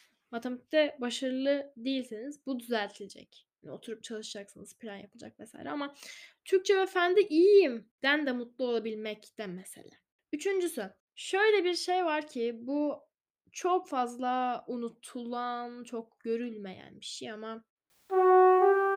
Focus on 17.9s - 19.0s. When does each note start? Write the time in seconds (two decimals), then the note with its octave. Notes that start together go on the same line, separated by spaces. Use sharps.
18.11 F#4
18.61 G4